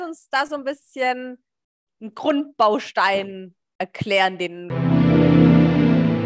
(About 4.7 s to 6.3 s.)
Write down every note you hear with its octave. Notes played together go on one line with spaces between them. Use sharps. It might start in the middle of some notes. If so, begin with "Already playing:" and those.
Already playing: E2 C3 E3
A#3 D4
A2 E3 C4 E4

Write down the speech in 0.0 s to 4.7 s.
uns da so ein bisschen einen Grundbaustein erklären den